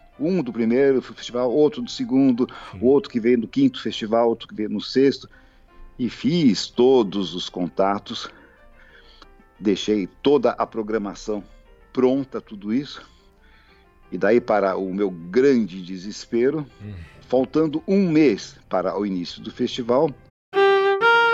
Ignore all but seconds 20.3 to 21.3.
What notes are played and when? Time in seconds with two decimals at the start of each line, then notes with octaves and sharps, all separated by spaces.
20.55 G4
21.02 A#4